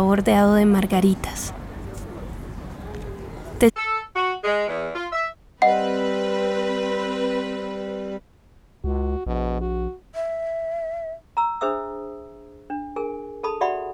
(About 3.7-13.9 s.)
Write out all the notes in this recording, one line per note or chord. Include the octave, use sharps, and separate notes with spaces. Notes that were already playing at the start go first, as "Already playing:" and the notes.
A4
F#4
G#3
E2
F4
E5
G3 C4 B4 D#5 F#5 C7
C#2 F#4
A#1 B2
F#4
E5
A#5 E6
D4 G#4 C5 E5 D#6 E6
D4
G#4 A#4 G#5
G#4 A4 A5 B5 D#6
F#4 G4 D5 E5 F#5 B5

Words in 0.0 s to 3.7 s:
bordeado de margaritas. Te